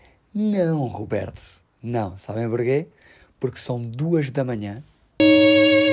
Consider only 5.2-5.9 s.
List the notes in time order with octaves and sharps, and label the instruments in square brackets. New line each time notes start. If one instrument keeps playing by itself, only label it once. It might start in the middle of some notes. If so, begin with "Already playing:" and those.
Already playing: [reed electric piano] D#4 [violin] C#5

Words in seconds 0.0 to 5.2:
não, Roberto. Não, sabem porquê? Porque são duas da manhã,